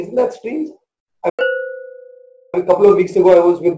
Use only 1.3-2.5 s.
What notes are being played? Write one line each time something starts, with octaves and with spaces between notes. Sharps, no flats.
B4 C5